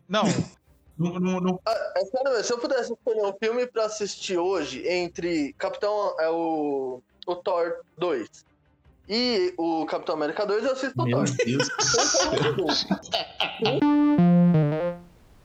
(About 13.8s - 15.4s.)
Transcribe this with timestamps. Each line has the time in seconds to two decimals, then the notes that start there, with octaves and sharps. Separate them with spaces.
13.82 D4
14.18 F3
14.54 D#3
14.63 D3
14.72 D#3
14.80 F3